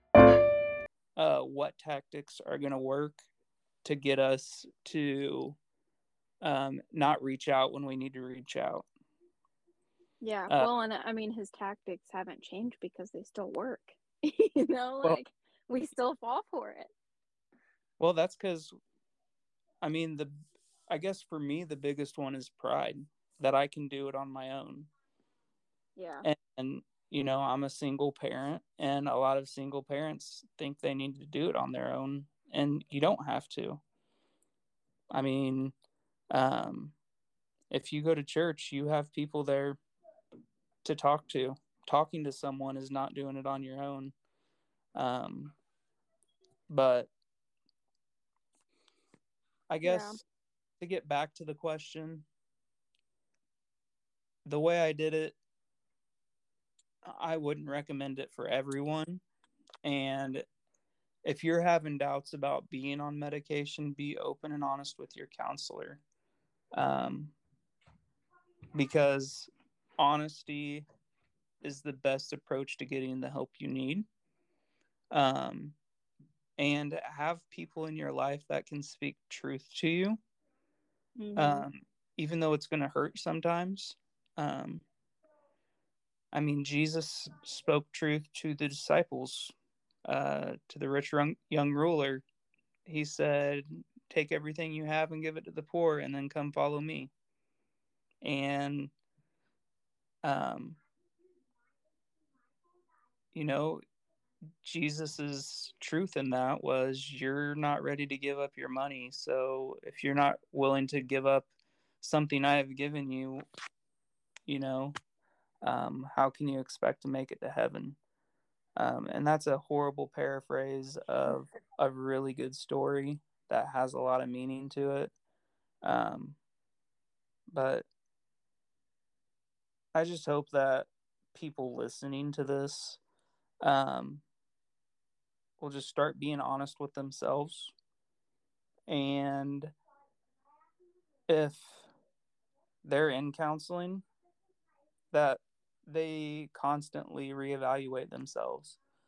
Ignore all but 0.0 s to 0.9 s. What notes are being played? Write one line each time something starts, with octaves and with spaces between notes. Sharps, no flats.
A2 A3 C4 F4 D5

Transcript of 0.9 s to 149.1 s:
uh, what tactics are going to work to get us to um, not reach out when we need to reach out. Yeah, uh, well, and I mean, his tactics haven't changed because they still work. you know, like well, we still fall for it. Well, that's because, I mean, the I guess for me, the biggest one is pride that I can do it on my own. Yeah. And, and, you know, I'm a single parent, and a lot of single parents think they need to do it on their own, and you don't have to. I mean, um, if you go to church, you have people there to talk to. Talking to someone is not doing it on your own. Um, but I guess yeah to get back to the question, the way I did it, I wouldn't recommend it for everyone. And if you're having doubts about being on medication, be open and honest with your counselor. Um, because honesty is the best approach to getting the help you need. Um, and have people in your life that can speak truth to you mm-hmm. um, even though it's going to hurt sometimes. Um, I mean, Jesus spoke truth to the disciples, uh, to the rich young, ruler. He said, Take everything you have and give it to the poor, and then come follow me. And, um, you know, Jesus's truth in that was you're not ready to give up your money. So if you're not willing to give up something I have given you, you know, um, how can you expect to make it to heaven? Um, and that's a horrible paraphrase of a really good story that has a lot of meaning to it. Um, but I just hope that people listening to this um, will just start being honest with themselves. And if they're in counseling, that they constantly reevaluate themselves